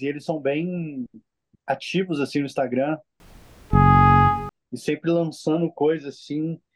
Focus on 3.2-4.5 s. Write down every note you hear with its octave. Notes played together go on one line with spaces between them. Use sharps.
F#1 G#4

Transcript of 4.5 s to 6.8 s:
e sempre lançando coisas, assim.